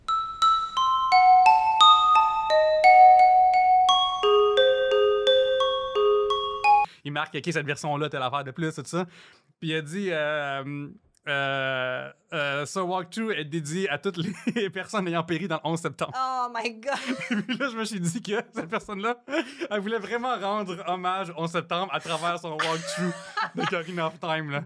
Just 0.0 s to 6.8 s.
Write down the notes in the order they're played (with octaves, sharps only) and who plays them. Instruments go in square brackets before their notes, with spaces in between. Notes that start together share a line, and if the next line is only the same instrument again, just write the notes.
[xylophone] E6
E6
C6
F#5
A5
D#6
A5
D#5
F#5
F#5
F#5
C#6
G#4
C5
G#4
C5
C#6
G#4
C#6
G#5